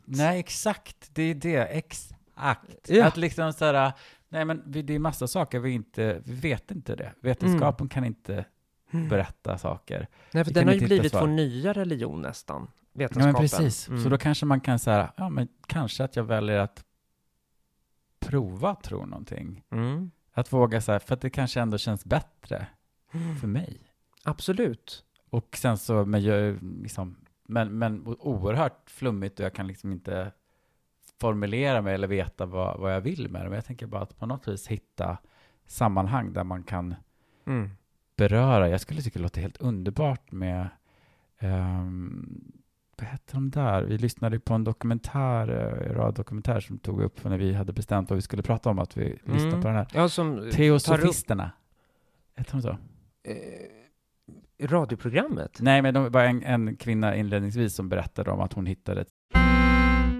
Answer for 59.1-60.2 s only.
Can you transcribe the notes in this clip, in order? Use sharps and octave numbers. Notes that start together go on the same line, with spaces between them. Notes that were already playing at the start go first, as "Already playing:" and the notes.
B1 F3 B3 C4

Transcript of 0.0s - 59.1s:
Nej, exakt. Det är det. Exakt. Ja. Att liksom så här, nej men det är massa saker vi inte, vi vet inte det. Vetenskapen kan inte berätta saker. Nej, för Vi den har ju blivit svar. vår nya religion nästan, Ja, vetenskapen. men precis. Mm. Så då kanske man kan säga, ja men kanske att jag väljer att prova att tro någonting. Mm. Att våga så här, för att det kanske ändå känns bättre för mig. Absolut. Och sen så, men jag, liksom, men, men oerhört flummigt och jag kan liksom inte formulera mig eller veta vad, vad jag vill med det. Men jag tänker bara att på något vis hitta sammanhang där man kan Mm. beröra. Jag skulle tycka det låter helt underbart med, um, vad hette de där? Vi lyssnade på en dokumentär, eh, radiodokumentär som tog upp när vi hade bestämt vad vi skulle prata om, att vi lyssnade Mm. på den här. Ja, som eh, Teosofisterna. Hette de så? Radioprogrammet? Nej, men det var en, en kvinna inledningsvis som berättade om att hon hittade ett